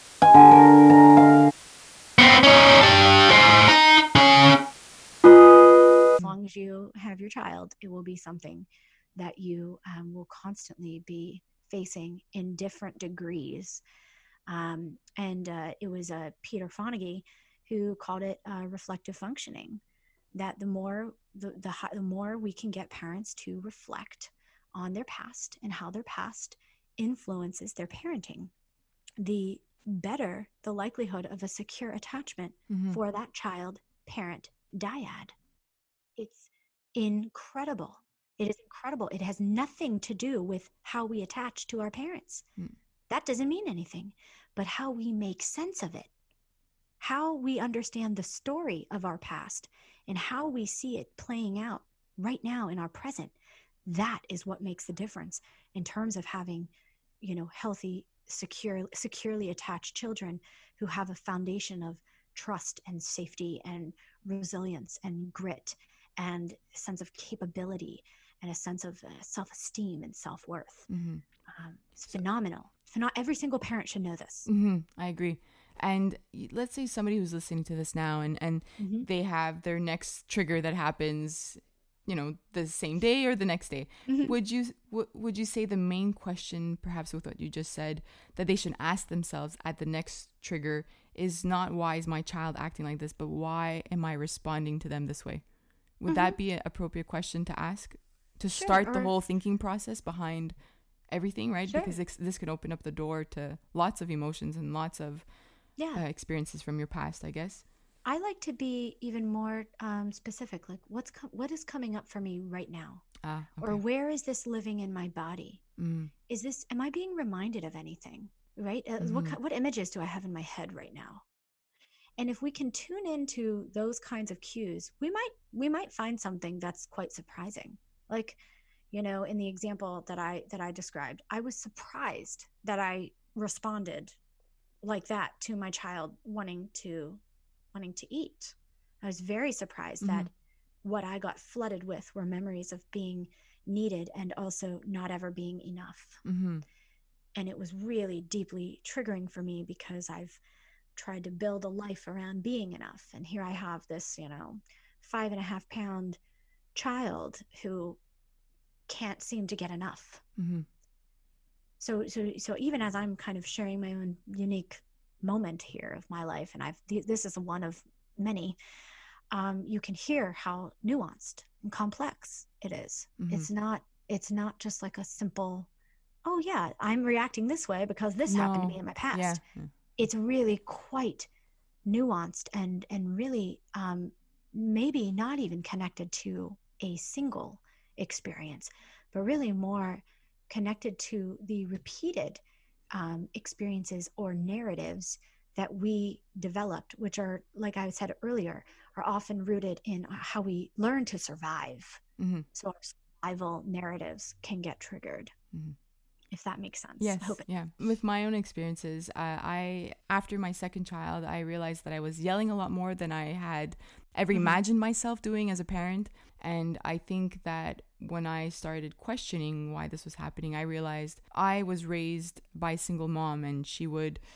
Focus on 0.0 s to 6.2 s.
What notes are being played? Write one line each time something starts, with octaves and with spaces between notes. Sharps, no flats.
G#5
D3
A#4
A#5
F5
B3 C4
C#4 D#4
G4 A5
G#4 C5
D#4 A#5
C#4 G#4
F4 G#4 B4 D#5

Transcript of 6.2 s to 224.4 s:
Mhm. long as you have your child it will be something that you um, will constantly be facing in different degrees um, and uh, it was uh, peter fonagy who called it uh, reflective functioning that the more the, the, the more we can get parents to reflect on their past and how their past influences their parenting, the better the likelihood of a secure attachment Mhm. for that child parent dyad. It's incredible. It is incredible. It has nothing to do with how we attach to our parents. Hmm. That doesn't mean anything, but how we make sense of it, how we understand the story of our past, and how we see it playing out right now in our present. That is what makes the difference in terms of having, you know, healthy, secure, securely attached children who have a foundation of trust and safety and resilience and grit and sense of capability and a sense of uh, self-esteem and self-worth Mm-hmm. um, it's phenomenal so not every single parent should know this hmm I agree. And let's say somebody who's listening to this now and, and Mhm. they have their next trigger that happens, you know, the same day or the next day. Mhm. Would you w- would you say the main question, perhaps with what you just said, that they should ask themselves at the next trigger is not why is my child acting like this, but why am I responding to them this way? Would that be an appropriate question to ask to Sure, start the or- whole thinking process behind everything, right? Sure. Because this could open up the door to lots of emotions and lots of yeah. uh, experiences from your past, I guess. i like to be even more um, specific like what's co- what is coming up for me right now? Ah, or where is this living in my body? Mm, is this am i being reminded of anything? Right? Uh, what Mhm. ki- what images do i have in my head right now? And if we can tune into those kinds of cues we might we might find something that's quite surprising. Like you know in the example that i that i described i was surprised that i responded like that to my child wanting to wanting to eat. I was very surprised that what i got flooded with were memories of being needed and also not ever being enough. Hmm and it was really deeply triggering for me because I've tried to build a life around being enough. And here I have this, you know, five and a half pound child who can't seem to get enough. hmm So, so, so even as I'm kind of sharing my own unique moment here of my life, and I've th- this is one of many. Um, you can hear how nuanced and complex it is. Mhm. It's not. It's not just like a simple. Oh yeah, I'm reacting this way because this happened to me in my past. Yeah. It's really quite nuanced and and really um, maybe not even connected to a single experience, but really more connected to the repeated um, experiences or narratives that we developed, which are, like I said earlier, are often rooted in how we learn to survive. Mhm. So our survival narratives can get triggered. Mhm. If that makes sense. Yes. Yeah. With my own experiences, uh, I after my second child, I realized that I was yelling a lot more than I had ever Mhm. imagined myself doing as a parent, and I think that when I started questioning why this was happening, I realized I was raised by a single mom, and she would,